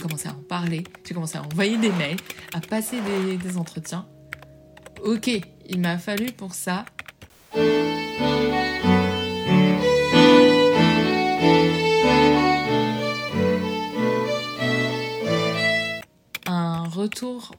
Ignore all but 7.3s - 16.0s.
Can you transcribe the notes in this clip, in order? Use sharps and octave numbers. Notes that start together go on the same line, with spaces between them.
E2 E3 A3 D4 A4
D2 D3 B3 D4
F#4
F#2 F#3 B3 A4
D2 D3 F#3
B4
A2 E3 B3 D4
E2 E3 A3 D4 A4
F#4
E2 E3 D4 A4
A4
D2 D3 B3 D4
F#4
B2 A3 D4 A4
D5
F#2 D3 F#3 A3 B4
A4
B2 A3 D4 B4
D5
B2 A3 D4 E5
A4
A2 E3 A3 D5
E5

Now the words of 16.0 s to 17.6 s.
un retour